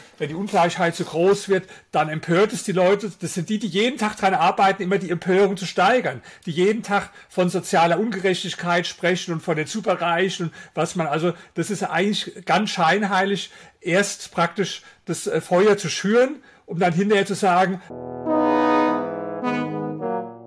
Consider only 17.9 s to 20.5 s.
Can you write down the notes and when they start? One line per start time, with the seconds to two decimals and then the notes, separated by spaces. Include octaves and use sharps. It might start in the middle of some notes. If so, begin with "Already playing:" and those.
Already playing: E2 B2
18.26 E2 C#3 E3 B3 D#4
18.84 G#2 E3
19.42 G#2 D#3 G#3 B3
19.70 G#3 B3
19.99 A#2 F#3 A#3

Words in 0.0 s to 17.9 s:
wenn die Ungleichheit zu groß wird, dann empört es die Leute. Das sind die, die jeden Tag daran arbeiten, immer die Empörung zu steigern, die jeden Tag von sozialer Ungerechtigkeit sprechen und von den Superreichen und was man, also das ist eigentlich ganz scheinheilig, erst praktisch das äh, Feuer zu schüren um dann hinterher zu sagen,